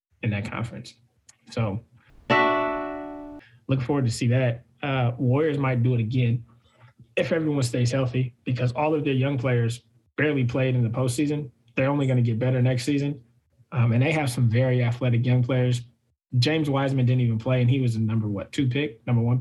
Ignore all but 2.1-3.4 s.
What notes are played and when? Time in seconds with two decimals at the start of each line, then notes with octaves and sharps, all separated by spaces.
2.30 D4 F#4 E5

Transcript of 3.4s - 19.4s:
looking forward to see that. Uh, Warriors might do it again if everyone stays healthy because all of their young players barely played in the postseason they're only going to get better next season. Um, and they have some very athletic young players. James Wiseman didn't even play, and he was a number what two pick, number one